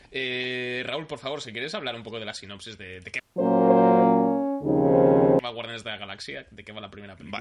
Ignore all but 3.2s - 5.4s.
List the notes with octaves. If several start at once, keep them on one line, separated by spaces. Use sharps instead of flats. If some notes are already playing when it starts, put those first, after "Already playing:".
A#2 F#3 A#3 C#4 C5
C5
C#4
D#2 C#3 F3 C4 D#4